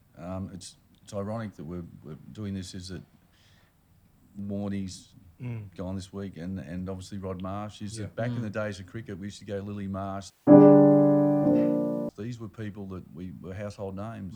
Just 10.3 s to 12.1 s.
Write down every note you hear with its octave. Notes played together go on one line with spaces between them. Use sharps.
D3 G3 D4 G#4 D5
F3 A#3 D4 F4 C5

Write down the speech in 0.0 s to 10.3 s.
Um, it's it's ironic that we're, we're doing this. Is that Warnie's gone this week, and, and obviously Rod Marsh. Is Yeah. that back in the days of cricket, we used to go Lillee Marsh.